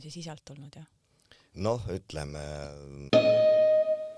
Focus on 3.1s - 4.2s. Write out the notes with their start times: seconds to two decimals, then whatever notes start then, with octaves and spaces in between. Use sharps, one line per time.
3.13 D#5